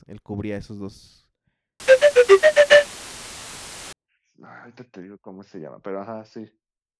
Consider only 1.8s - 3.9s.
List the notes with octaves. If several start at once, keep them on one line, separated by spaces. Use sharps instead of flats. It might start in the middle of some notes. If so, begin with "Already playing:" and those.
C5
D5
B4
G4
D#5
D5
D5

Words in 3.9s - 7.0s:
Ah, ahorita te digo cómo se llama, pero ajá, sí.